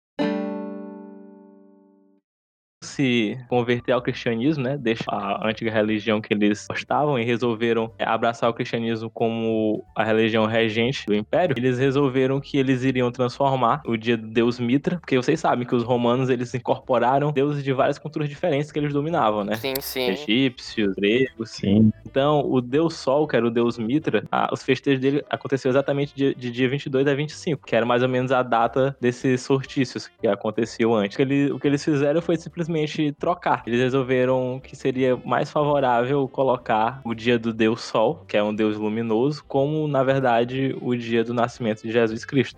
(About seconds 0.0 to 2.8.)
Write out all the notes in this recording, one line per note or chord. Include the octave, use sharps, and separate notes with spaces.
G3 A3 D4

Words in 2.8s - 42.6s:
se converter ao cristianismo, né? Deixa a antiga religião que eles gostavam e resolveram abraçar o cristianismo como a religião regente do Império. Eles resolveram que eles iriam transformar o dia do Deus Mitra, porque vocês sabem que os romanos eles incorporaram deuses de várias culturas diferentes que eles dominavam, né? Sim, sim. Egípcios, gregos. Sim. Então, o Deus Sol, que era o Deus Mitra, a- os festejos dele aconteceu exatamente de, de dia 22 a 25, que era mais ou menos a data desses sortícios que aconteciam antes. O que, ele- o que eles fizeram foi simplesmente trocar. Eles resolveram que seria mais favorável colocar o dia do Deus Sol, que é um Deus luminoso, como, na verdade, o dia do nascimento de Jesus Cristo.